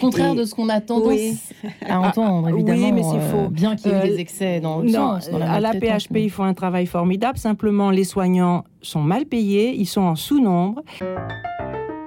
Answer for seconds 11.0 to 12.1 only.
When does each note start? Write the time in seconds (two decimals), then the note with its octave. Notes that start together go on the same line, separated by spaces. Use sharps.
11.01 F#3
11.16 A1
11.30 A6
11.44 F5
11.59 C2
11.73 A4
11.89 D#4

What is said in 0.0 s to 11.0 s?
contraire de ce qu'on attend à entendre, évidemment. Oui, mais c'est euh, faux. bien qu'il y ait des euh, excès dans le sens. à la PHP, ils font un travail formidable. Simplement, les soignants sont mal payés, ils sont en sous-nombre